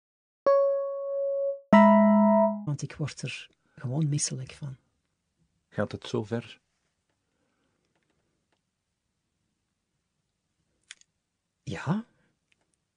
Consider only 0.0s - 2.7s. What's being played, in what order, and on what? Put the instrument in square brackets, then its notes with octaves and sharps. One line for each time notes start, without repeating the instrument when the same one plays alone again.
[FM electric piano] C#5
[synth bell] G#3 [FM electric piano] E5 A#5 B5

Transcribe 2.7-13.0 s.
want ik word er gewoon misselijk van. Gaat het zo ver? Ja,